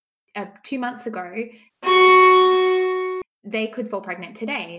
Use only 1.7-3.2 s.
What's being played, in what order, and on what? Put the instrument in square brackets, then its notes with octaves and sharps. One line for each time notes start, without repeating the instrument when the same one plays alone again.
[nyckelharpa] F#4 C#6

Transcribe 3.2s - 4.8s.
they could fall pregnant today.